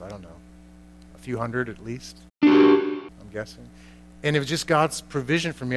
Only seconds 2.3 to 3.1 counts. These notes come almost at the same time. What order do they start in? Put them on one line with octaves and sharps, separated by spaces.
D4 F#4 G4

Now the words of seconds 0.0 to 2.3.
I don't know, a few hundred at least.